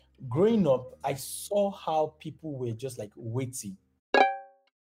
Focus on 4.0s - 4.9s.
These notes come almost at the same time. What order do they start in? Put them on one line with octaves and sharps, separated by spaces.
C#5 G#5 G5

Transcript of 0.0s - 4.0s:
growing up, I saw how people were just like waiting